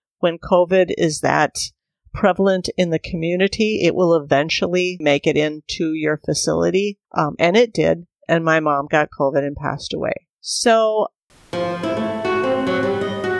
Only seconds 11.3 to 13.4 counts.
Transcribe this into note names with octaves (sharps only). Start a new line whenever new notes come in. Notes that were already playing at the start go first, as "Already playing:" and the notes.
F3
E4
A3
F#4
C4
F#3
G3
D#5
F#4